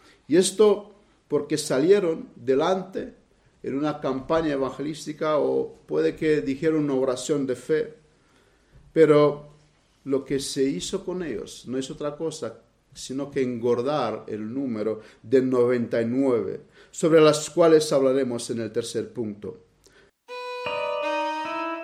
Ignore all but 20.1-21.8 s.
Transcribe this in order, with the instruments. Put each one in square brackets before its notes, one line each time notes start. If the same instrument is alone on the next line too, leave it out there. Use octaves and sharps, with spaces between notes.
[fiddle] B4
[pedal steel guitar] D5 D#5 A#5
[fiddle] D#4
[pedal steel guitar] E4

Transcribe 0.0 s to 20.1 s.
Y esto porque salieron delante en una campaña evangelística o puede que dijeron una oración de fe, pero lo que se hizo con ellos no es otra cosa sino que engordar el número de 99, sobre las cuales hablaremos en el tercer punto.